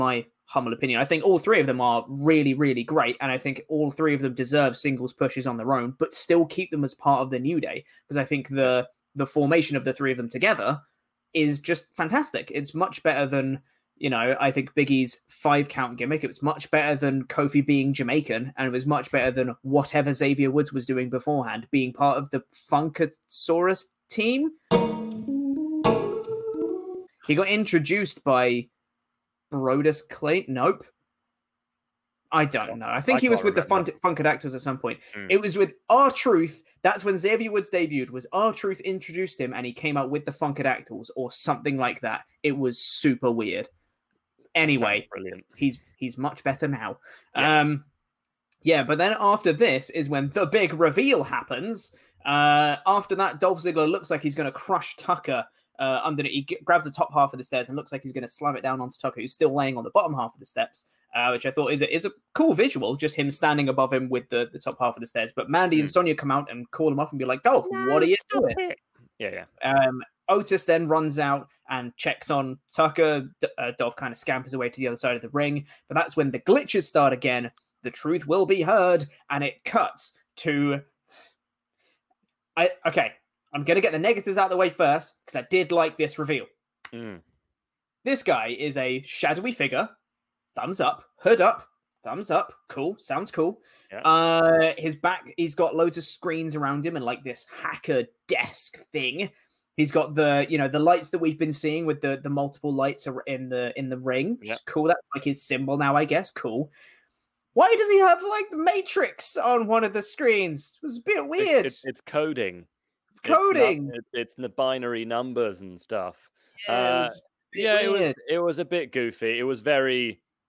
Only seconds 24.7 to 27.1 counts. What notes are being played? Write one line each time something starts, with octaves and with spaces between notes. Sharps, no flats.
D#3 F#3 A3 B3 D#4
C#4
D#4
D#3 A3 C#4 E4 F#4
G#4
A4
A4
D#4
E4
F#4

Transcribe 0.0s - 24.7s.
my humble opinion. I think all three of them are really, really great, and I think all three of them deserve singles pushes on their own, but still keep them as part of the New Day because I think the the formation of the three of them together is just fantastic. It's much better than you know. I think Biggie's five count gimmick. It was much better than Kofi being Jamaican, and it was much better than whatever Xavier Woods was doing beforehand, being part of the Funkasaurus team.